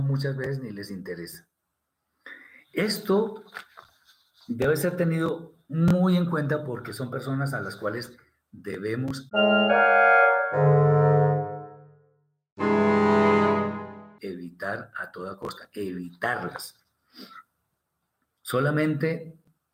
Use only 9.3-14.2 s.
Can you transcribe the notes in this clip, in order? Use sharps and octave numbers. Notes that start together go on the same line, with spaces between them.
A2 G#3 F6
A#4 C#5 D5 F5 F#5 G#5
G#2 D3
G2 C3 E3 G#3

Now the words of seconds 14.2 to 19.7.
evitar a toda costa, evitarlas. Solamente